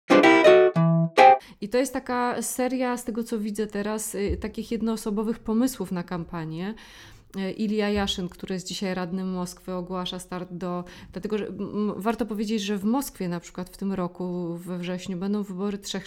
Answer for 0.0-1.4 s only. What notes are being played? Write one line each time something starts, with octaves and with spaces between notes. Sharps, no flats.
G3 G#3 D4 F4 B4 C5
E4 G4 A#4
F#4 A4 D#5
E3
G4 G#4 C5 E5 G5 G#5